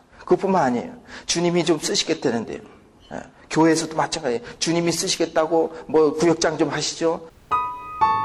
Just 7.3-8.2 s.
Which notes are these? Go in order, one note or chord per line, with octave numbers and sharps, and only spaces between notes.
B5 D#6
A5 C#6